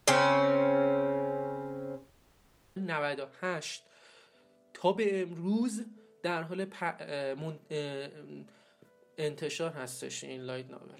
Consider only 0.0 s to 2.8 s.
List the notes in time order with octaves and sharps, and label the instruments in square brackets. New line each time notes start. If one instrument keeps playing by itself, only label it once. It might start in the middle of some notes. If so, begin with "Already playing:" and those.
[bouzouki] C#3 C4 C#4